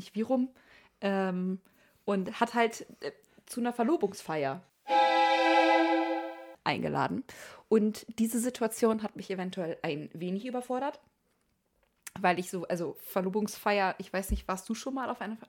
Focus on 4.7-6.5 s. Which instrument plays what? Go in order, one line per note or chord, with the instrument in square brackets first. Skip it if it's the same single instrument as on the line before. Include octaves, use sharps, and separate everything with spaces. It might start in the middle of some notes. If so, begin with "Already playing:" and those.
[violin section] E4 G5 G#5 [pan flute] C5